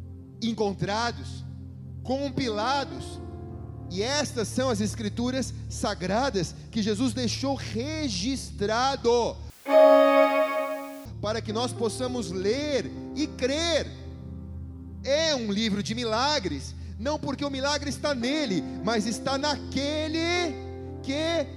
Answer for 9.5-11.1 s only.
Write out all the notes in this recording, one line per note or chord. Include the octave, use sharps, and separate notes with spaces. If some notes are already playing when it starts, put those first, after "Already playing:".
C#4 D#5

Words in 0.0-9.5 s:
encontrados, compilados, e estas são as escrituras sagradas que Jesus deixou registrado